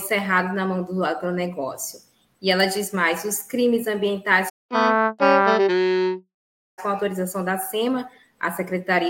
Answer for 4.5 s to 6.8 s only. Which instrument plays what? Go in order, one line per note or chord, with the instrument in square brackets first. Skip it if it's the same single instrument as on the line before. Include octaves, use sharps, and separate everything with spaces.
[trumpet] A3 [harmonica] B3
[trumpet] G3 [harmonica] C#4
[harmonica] A3
G3
F#3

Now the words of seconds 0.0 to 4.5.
cerrado na mão do agronegócio. E ela diz mais: os crimes ambientais